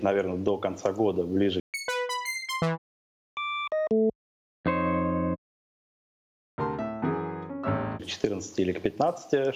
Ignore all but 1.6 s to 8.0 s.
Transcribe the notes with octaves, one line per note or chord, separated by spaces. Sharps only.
C#7
B4
B5
C7
C6
E3
D6
D#5
A3
F2 D#4 C5 C#5
D2 C3 A#4 A5 C6
A2 E5
F#2 E3 G#4
C#4
A1 E2 G2 C#5 E5 E6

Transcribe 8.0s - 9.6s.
к 14 или к 15,